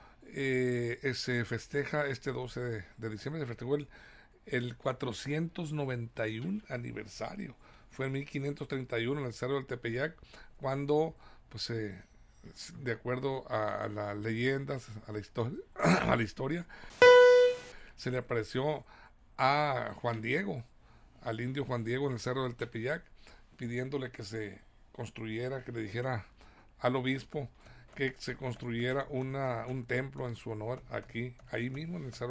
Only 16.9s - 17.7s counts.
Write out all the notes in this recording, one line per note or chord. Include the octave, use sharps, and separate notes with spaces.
B4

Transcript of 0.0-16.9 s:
eh, se festeja este 12 de, diciembre, se festejó el, el 491 aniversario. Fue en 1531 en el Cerro del Tepeyac, cuando, pues, de acuerdo a, las leyendas, a la historia,